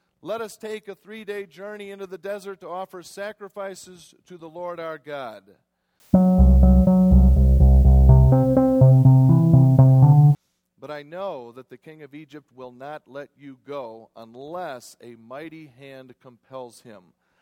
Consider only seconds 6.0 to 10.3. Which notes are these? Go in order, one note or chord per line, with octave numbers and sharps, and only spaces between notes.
F#3
C2
F#3
F#3
C2
C2
C2
C2
C3
C4
C4
C3
C3
E3
C3
C3
D3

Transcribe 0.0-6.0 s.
Let us take a three day journey into the desert to offer sacrifices to the Lord our God.